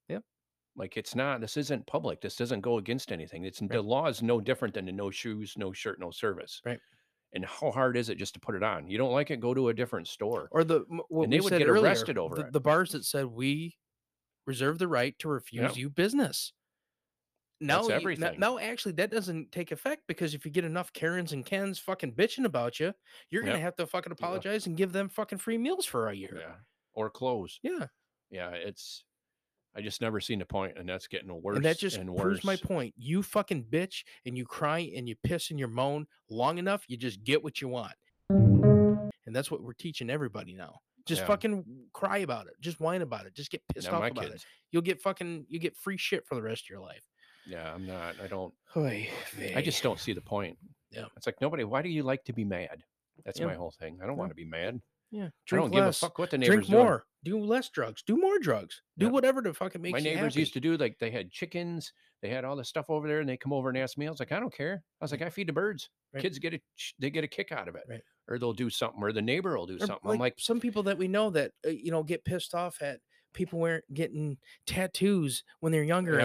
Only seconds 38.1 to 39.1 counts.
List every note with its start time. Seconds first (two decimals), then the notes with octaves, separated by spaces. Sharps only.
38.30 G3
38.38 A2
38.46 G2
38.55 C3
38.63 G#3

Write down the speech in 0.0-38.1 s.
Yep. Like it's not, this isn't public. This doesn't go against anything. It's the law is no different than the no shoes, no shirt, no service. Right. And how hard is it just to put it on? You don't like it, go to a different store. or the And they would get earlier, arrested over the, it. the bars that said we reserve the right to refuse you business. Now, That's you- n- everything. now, actually, that doesn't take effect because if you get enough Karens and Kens fucking bitching about you, you're gonna have to fucking apologize and give them fucking free meals for a year. Yeah. Or clothes. Yeah. Yeah. It's, I just never seen a point, and that's getting worse. and that just and proves my point. You fucking bitch and you cry and you piss and you moan long enough, you just get what you want.